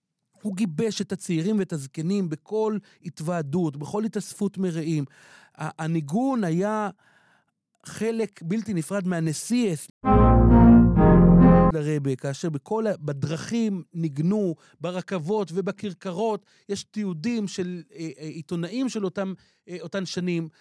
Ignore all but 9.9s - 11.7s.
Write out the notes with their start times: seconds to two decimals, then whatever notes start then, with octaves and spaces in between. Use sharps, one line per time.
10.05 A#1 G#2 G#3 C4
10.50 F3 A#3
10.95 F1 F2 C3 D#3 G#3
11.40 G#3 C4